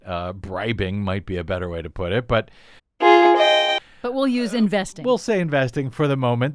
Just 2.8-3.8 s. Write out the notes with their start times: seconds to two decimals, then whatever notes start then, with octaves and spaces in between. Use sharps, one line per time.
3.01 F4 G#4
3.37 D#5 G5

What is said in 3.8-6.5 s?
But we'll use investing. We'll say investing for the moment.